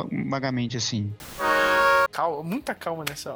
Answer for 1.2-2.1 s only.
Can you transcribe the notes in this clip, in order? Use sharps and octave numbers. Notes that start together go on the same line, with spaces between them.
G#3 D#4 F#4 A#4 C#5